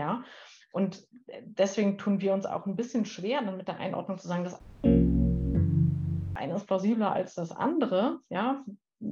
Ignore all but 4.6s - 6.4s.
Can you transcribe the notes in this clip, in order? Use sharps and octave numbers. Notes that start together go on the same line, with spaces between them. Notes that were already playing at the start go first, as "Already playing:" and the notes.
C2 C3 F3 A#3 C#4
F#2 C#3 E3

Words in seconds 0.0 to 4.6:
Ja, und deswegen tun wir uns auch ein bisschen schwer, dann mit der Einordnung zu sagen, das